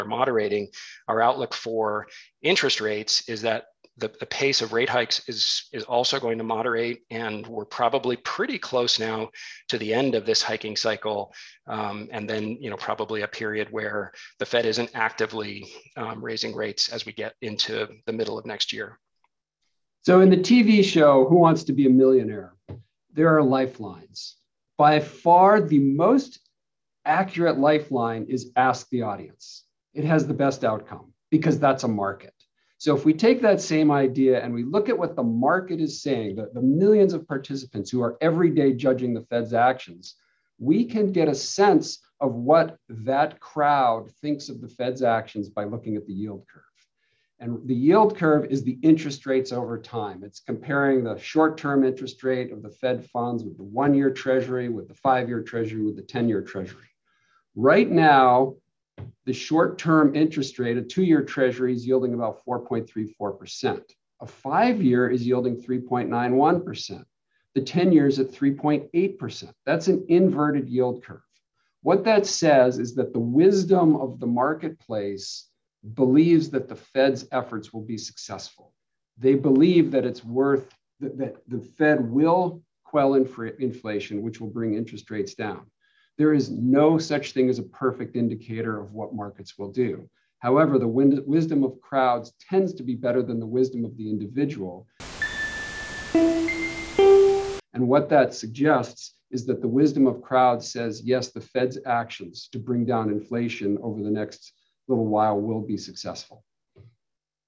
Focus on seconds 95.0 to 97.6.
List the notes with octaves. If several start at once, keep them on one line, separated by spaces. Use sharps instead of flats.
A6
E4
C7
G4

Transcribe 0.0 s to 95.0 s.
are moderating our outlook for interest rates is that the, the pace of rate hikes is, is also going to moderate, and we're probably pretty close now to the end of this hiking cycle. Um, and then, you know, probably a period where the Fed isn't actively um, raising rates as we get into the middle of next year. So, in the TV show Who Wants to Be a Millionaire, there are lifelines. By far, the most accurate lifeline is ask the audience. It has the best outcome because that's a market. So if we take that same idea and we look at what the market is saying, the, the millions of participants who are every day judging the Fed's actions, we can get a sense of what that crowd thinks of the Fed's actions by looking at the yield curve. And the yield curve is the interest rates over time. It's comparing the short term interest rate of the Fed funds with the one year treasury, with the five year treasury, with the 10 year treasury. Right now, the short term interest rate, a two year treasury is yielding about 4.34%. A five year is yielding 3.91%. The 10 years at 3.8%. That's an inverted yield curve. What that says is that the wisdom of the marketplace believes that the Fed's efforts will be successful. They believe that it's worth, that, that the Fed will quell inflation, which will bring interest rates down there is no such thing as a perfect indicator of what markets will do. However, the wisdom of crowds tends to be better than the wisdom of the individual.